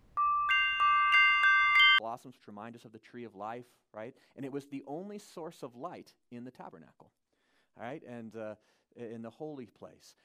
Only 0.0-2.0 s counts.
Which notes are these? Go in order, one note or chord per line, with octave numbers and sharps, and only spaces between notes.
D6
G6 C7 F7
D6
G6 C7 F7
G6
C7 G7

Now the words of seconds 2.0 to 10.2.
blossoms which remind us of the tree of life, right? And it was the only source of light in the tabernacle, all right? And uh, in the holy place.